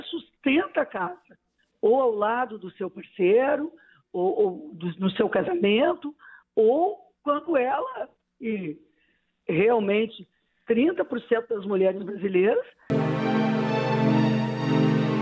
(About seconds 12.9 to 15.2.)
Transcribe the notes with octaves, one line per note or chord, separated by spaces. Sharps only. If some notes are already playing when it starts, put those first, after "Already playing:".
Already playing: C3 D#3 A3
G5
A5
A#5
C3 D#3 A3 A#5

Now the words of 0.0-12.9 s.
sustenta a casa, ou ao lado do seu parceiro, ou, ou do, no seu casamento, ou quando ela, e realmente 30% das mulheres brasileiras